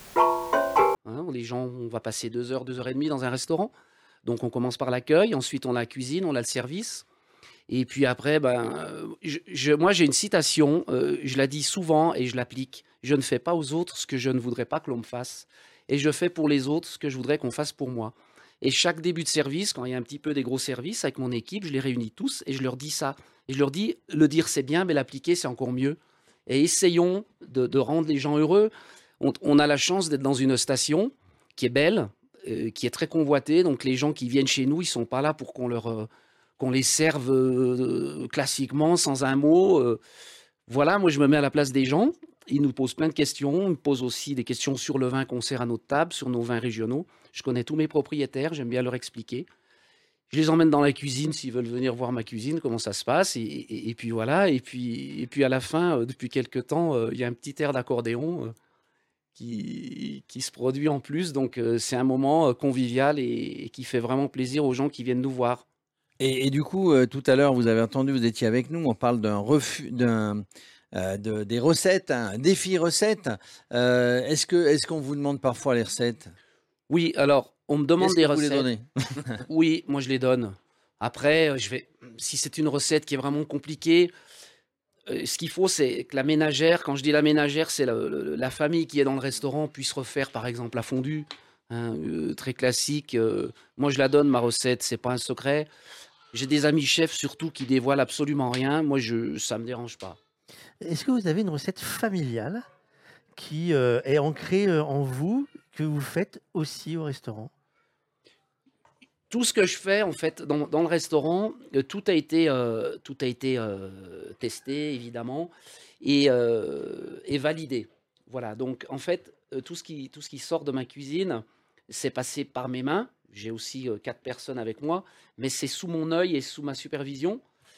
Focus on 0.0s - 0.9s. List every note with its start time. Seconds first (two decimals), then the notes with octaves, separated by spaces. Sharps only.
0.16 F4 B4 E5 A5 A#5 C#6
0.53 C#4 C5 C#5 E5 C6
0.76 G4 A#4 B4 G#5 A5 C6